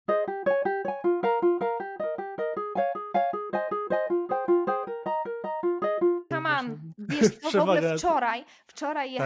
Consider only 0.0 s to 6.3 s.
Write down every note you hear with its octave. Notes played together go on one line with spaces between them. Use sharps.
G#4 C5 D#5
G4
C#5 G#5
G4
C#5 G#5
F4
A#4 F5 A#5
F4
A#4 F5 A#5
G4
A#4 D#5
G4
A#4 D#5
G#4
C#5 F5 G#5
G#4
C#5 F5 G#5
G#4
C5 D#5 G#5
G#4
C5 D#5 G#5
F4
G#4 C5 G5
F4
G#4 C5 G5
A#4
D#5 A#5
A#4
D#5 A#5
F4
G#4 D#5
F4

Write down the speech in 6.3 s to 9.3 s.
come on. Wiesz, w ogóle wczoraj, wczoraj tak?